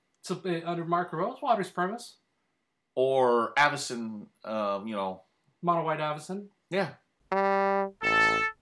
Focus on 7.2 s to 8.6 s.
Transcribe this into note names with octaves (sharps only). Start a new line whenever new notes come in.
G3
A1 A4